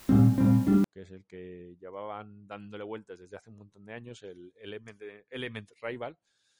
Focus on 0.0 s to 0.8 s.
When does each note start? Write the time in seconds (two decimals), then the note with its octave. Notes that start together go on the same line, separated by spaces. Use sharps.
0.09 A#2 G3 C4
0.38 A#2 G3 C4
0.67 G3 D4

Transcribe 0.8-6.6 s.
que es el que llevaban dándole vueltas desde hace un montón de años, el Element, Element Rival,